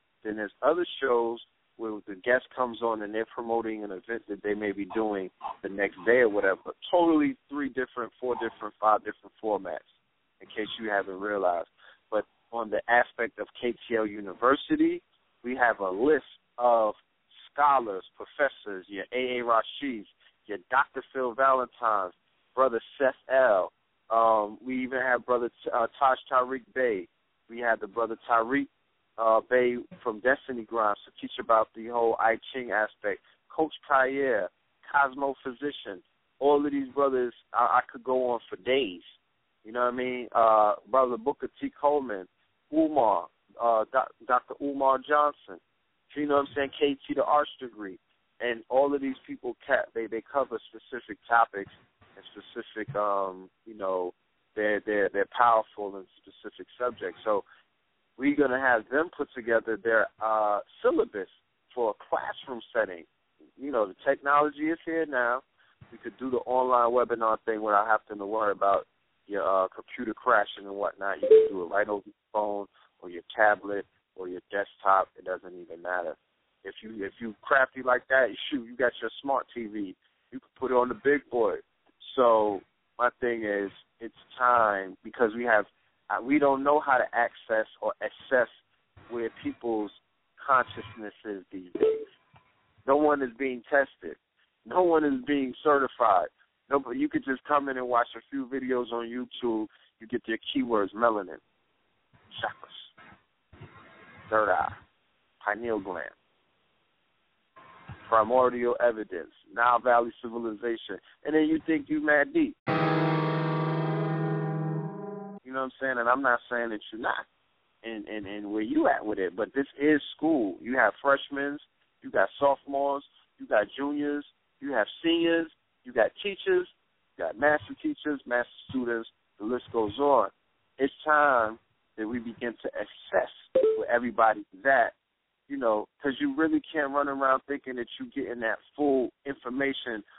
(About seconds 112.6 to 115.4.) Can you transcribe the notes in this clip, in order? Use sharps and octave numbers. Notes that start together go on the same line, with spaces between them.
D#3 E3 G3 G4 G#4